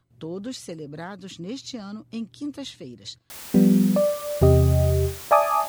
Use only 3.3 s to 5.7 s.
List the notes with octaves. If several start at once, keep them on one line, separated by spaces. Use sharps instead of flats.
F3 G3 B3
D5
E2 C3 G4 D#5
D5 E5 G#5 A5 D6 D#6